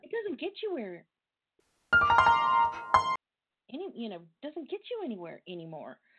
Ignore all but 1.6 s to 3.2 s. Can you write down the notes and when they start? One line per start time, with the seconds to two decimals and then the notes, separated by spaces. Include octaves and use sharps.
1.93 F6
2.01 D6
2.10 A#5
2.18 C6
2.26 A#5
2.94 C6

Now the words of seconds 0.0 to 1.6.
it doesn't get you where